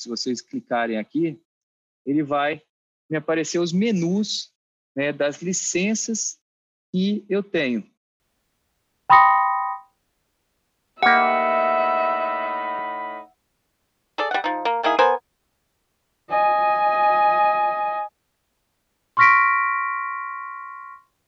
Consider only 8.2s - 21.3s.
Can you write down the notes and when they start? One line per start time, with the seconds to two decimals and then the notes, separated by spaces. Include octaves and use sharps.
9.10 G5 B5 C6 D#6 A#6 C#7
11.03 A2 A#3 D#4 G4 E5 F#5 B5
14.18 G#4 A4 D5
14.31 G3 F#5
14.44 F3 D#4
14.65 A#3
14.83 D#3 A#3 E4 G#4
14.99 B3 A#4 C5 G#5
16.30 D#5 G#5
19.17 C6 C#6 F6 A#6 B6 D7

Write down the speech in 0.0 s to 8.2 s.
Se vocês clicarem aqui, ele vai me aparecer os menus né, das licenças que eu tenho.